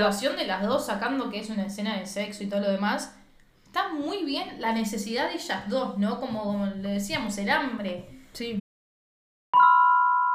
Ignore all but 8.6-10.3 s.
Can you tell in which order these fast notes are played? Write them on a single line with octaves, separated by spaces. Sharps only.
B5 C6 F6 E6